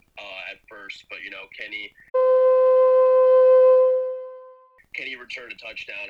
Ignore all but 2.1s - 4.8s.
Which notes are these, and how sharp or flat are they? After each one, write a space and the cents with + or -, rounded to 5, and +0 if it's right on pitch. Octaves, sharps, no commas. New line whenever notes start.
C5 -30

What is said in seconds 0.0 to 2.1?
uh, at first, but you know Kenny